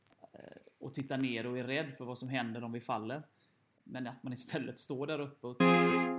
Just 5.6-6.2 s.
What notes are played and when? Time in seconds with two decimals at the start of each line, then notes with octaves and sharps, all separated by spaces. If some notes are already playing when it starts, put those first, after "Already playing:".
Already playing: F3 C4 F4 G#4